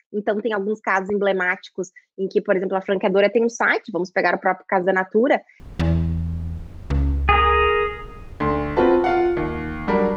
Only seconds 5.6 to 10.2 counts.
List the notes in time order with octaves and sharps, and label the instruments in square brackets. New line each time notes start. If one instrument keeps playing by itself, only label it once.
[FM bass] E2
C#2
[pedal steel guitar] G#4 A#4
[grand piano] D2 C6
C4 F4 F#4 B4 A5
F4 F5 F#5
D#2
F#3 G3 D4 A#4